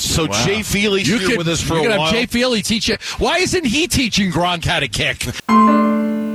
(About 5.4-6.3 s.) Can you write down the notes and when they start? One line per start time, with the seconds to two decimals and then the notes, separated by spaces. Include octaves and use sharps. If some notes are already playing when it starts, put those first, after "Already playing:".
5.49 A3 C6
5.67 D4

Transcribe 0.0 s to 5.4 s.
So Jay Feely's You here could, with us for you a while. have Jay Feely teach you. Why isn't he teaching Gronk how to kick